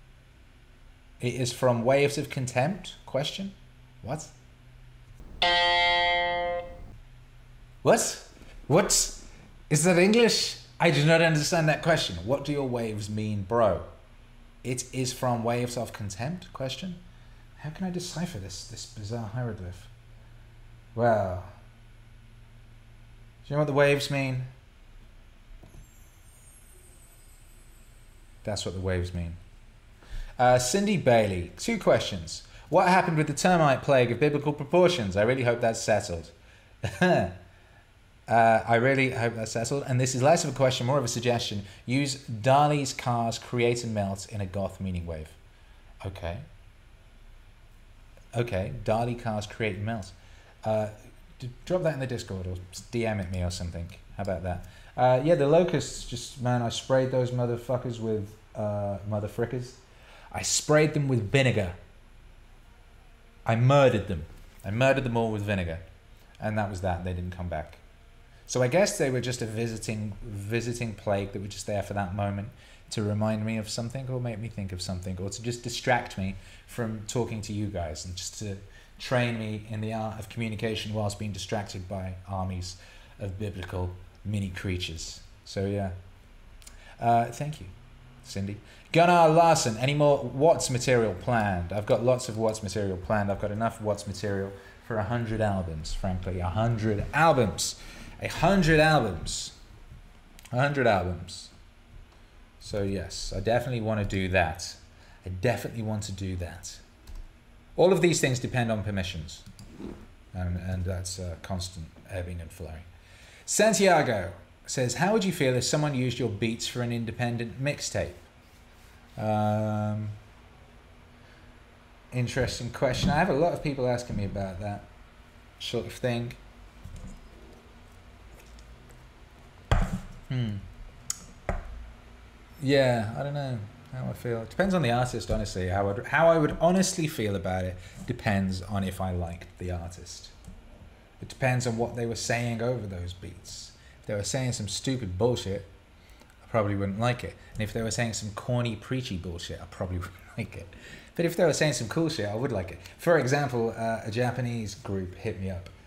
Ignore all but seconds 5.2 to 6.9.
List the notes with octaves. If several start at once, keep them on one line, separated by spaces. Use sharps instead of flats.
C5 F5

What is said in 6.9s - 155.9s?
What? What? Is that English? I do not understand that question. What do your waves mean, bro? It is from waves of contempt? Question. How can I decipher this this bizarre hieroglyph? Well, do you know what the waves mean? That's what the waves mean. Uh, Cindy Bailey, two questions. What happened with the termite plague of biblical proportions? I really hope that's settled. Uh, I really hope that's settled. And this is less of a question, more of a suggestion. Use Dalis Car's create and melt in a goth Meaningwave. Okay. Okay, Dalis Car create and melt. Uh, drop that in the Discord or DM it me or something. How about that? Uh, yeah, the locusts, just, man, I sprayed those motherfuckers with uh, mother frickers. I sprayed them with vinegar. I murdered them. I murdered them all with vinegar. And that was that. They didn't come back. So I guess they were just a visiting visiting plague that were just there for that moment to remind me of something or make me think of something or to just distract me from talking to you guys and just to train me in the art of communication whilst being distracted by armies of biblical mini creatures. So yeah, uh, thank you. Cindy. Gunnar Larson, any more Watts material planned? I've got lots of Watts material planned. I've got enough Watts material for a hundred albums, frankly. A hundred albums. A hundred albums. A hundred albums. So yes, I definitely want to do that. I definitely want to do that. All of these things depend on permissions. And, and that's uh, constant ebbing and flowing. Santiago says, How would you feel if someone used your beats for an independent mixtape? Um, interesting question. I have a lot of people asking me about that sort of thing. Hmm. Yeah, I don't know how I feel. It depends on the artist, honestly. How I would, how I would honestly feel about it depends on if I liked the artist. It depends on what they were saying over those beats. If they were saying some stupid bullshit, probably wouldn't like it. And if they were saying some corny, preachy bullshit, I probably wouldn't like it. But if they were saying some cool shit, I would like it. For example, uh, a Japanese group hit me up